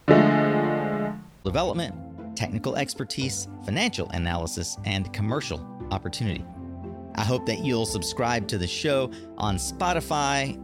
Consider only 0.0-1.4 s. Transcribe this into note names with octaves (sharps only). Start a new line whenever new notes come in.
D3 F3 G#3 A3